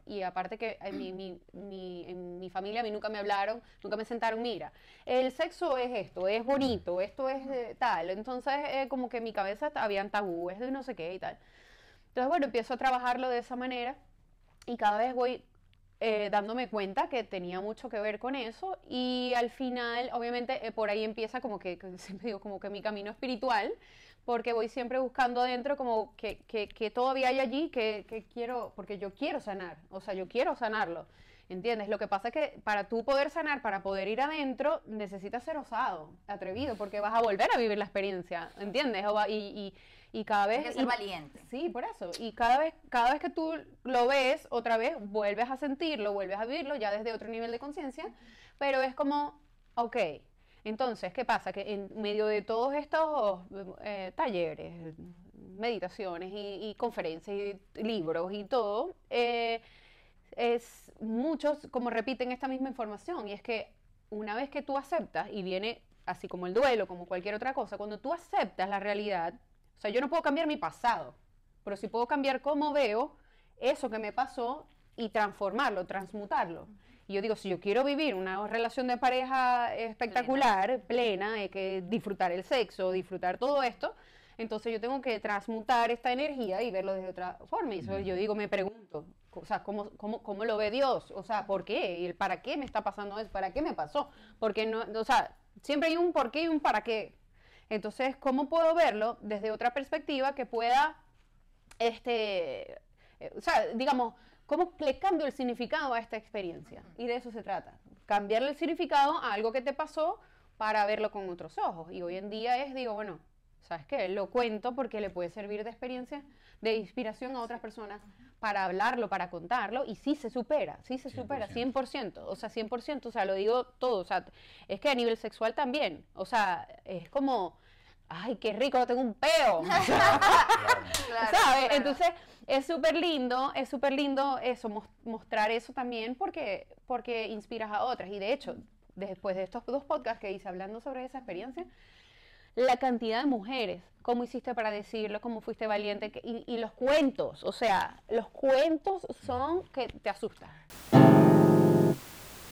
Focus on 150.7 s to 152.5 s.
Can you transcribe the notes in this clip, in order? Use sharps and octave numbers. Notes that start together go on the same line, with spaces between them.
A2 C3 D#3 F3 G#3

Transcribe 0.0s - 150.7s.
Y aparte que en mi, mi- mi- en mi familia a mí nunca me hablaron, nunca me sentaron, mira, el sexo es esto, es bonito, esto es eh, tal. Entonces, eh, como que en mi cabeza habían tabúes de no sé qué y tal. Entonces, bueno, empiezo a trabajarlo de esa manera y cada vez voy eh, dándome cuenta que tenía mucho que ver con eso y al final, obviamente, eh, por ahí empieza como que, siempre digo, como que mi camino espiritual, porque voy siempre buscando adentro como que, que, que todavía hay allí que, que quiero, porque yo quiero sanar, o sea, yo quiero sanarlo. ¿Entiendes? Lo que pasa es que para tú poder sanar, para poder ir adentro, necesitas ser osado, atrevido, porque vas a volver a vivir la experiencia, ¿entiendes? O va- y, y, y cada vez... Tienes que ser y- valiente. Sí, por eso. Y cada vez, cada vez que tú lo ves, otra vez vuelves a sentirlo, vuelves a vivirlo, ya desde otro nivel de conciencia, pero es como, ok, entonces, ¿qué pasa? Que en medio de todos estos eh, talleres, meditaciones y, y conferencias y libros y todo, eh, es muchos como repiten esta misma información y es que una vez que tú aceptas y viene así como el duelo, como cualquier otra cosa, cuando tú aceptas la realidad, o sea, yo no puedo cambiar mi pasado, pero sí puedo cambiar cómo veo eso que me pasó y transformarlo, transmutarlo. Y yo digo, si yo quiero vivir una relación de pareja espectacular, plena, hay que disfrutar el sexo, disfrutar todo esto, entonces yo tengo que transmutar esta energía y verlo de otra forma. Y eso yo digo, me pregunto, o sea, ¿cómo, cómo, cómo lo ve Dios? O sea, ¿por qué? ¿Y el para qué me está pasando eso? ¿Para qué me pasó? Porque no, o sea, siempre hay un por qué y un para qué. Entonces, ¿cómo puedo verlo desde otra perspectiva que pueda, este, eh, o sea, digamos, cómo le cambio el significado a esta experiencia? Y de eso se trata. Cambiarle el significado a algo que te pasó para verlo con otros ojos. Y hoy en día es, digo, bueno, ¿sabes qué? Lo cuento porque le puede servir de experiencia, de inspiración a otras personas para hablarlo, para contarlo, y sí se supera, sí se supera, 100%. 100%, o sea, 100%, o sea, lo digo todo, o sea, es que a nivel sexual también, o sea, es como, ay, qué rico, tengo un peo, Claro, ¿sabes? claro. Entonces, es súper lindo, es súper lindo eso, mos- mostrar eso también porque, porque inspiras a otras, y de hecho, después de estos dos podcasts que hice hablando sobre esa experiencia, la cantidad de mujeres, cómo hiciste para decirlo, cómo fuiste valiente, que- y, y los cuentos, o sea, los cuentos son que te asustan.